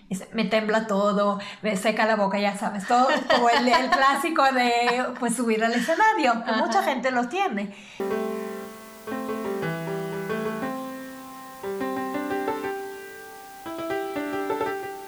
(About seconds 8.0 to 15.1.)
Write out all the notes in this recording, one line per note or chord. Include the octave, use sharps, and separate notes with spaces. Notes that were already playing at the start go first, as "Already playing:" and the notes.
Already playing: G3 A3 C4
A3
A3
C4
A3
G3
E3
G3
G3
A3
A3
C4
G3
C4
C4
D4
G4
A4
G4
E4
E4
G4
D4
G4
A4
A4
G4
G4